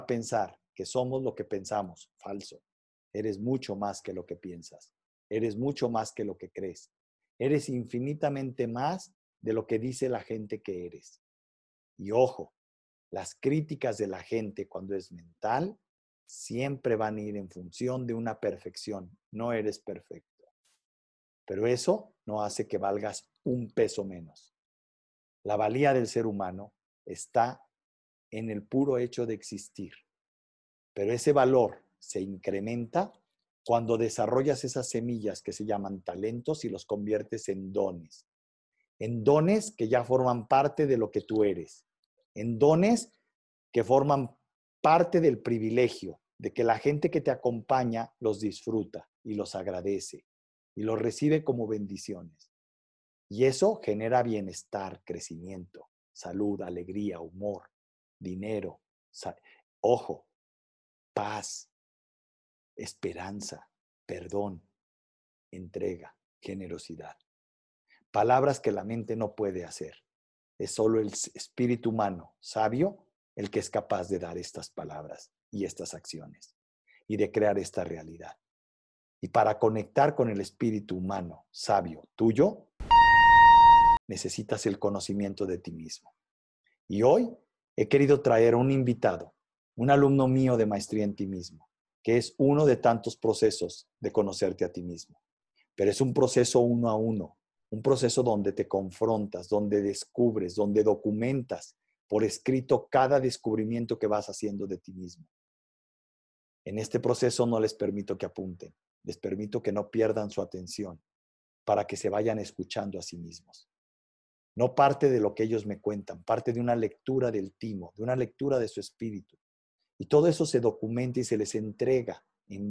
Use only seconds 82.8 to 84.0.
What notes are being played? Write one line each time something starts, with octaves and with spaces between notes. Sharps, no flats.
A#5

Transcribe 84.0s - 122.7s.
necesitas el conocimiento de ti mismo. Y hoy he querido traer un invitado, un alumno mío de maestría en ti mismo, que es uno de tantos procesos de conocerte a ti mismo. Pero es un proceso uno a uno, un proceso donde te confrontas, donde descubres, donde documentas por escrito cada descubrimiento que vas haciendo de ti mismo. En este proceso no les permito que apunten, les permito que no pierdan su atención para que se vayan escuchando a sí mismos. No parte de lo que ellos me cuentan, parte de una lectura del timo, de una lectura de su espíritu. Y todo eso se documenta y se les entrega en